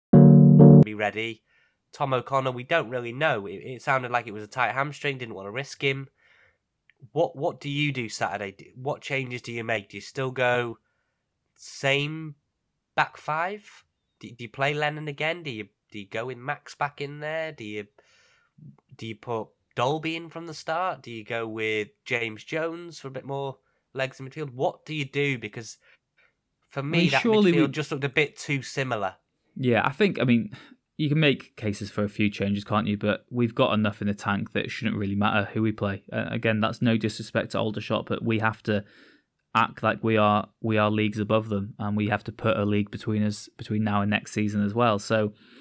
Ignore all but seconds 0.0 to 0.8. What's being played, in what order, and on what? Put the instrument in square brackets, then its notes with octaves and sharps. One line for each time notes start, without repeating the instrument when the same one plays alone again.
[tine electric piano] D3 F#3 A#3
D3 F#3 A#3